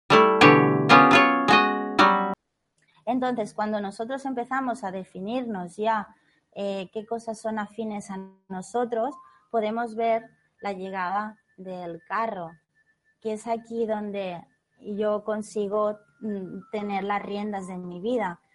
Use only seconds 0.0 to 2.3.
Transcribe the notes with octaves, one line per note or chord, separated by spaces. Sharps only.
G3 A3 E4
B2 D3 E3 G4 C#5
B3 C#4 F4 G4 A#4
F#3 F4 C#5
G#3 F#4 D#5
F#3 G3 F#4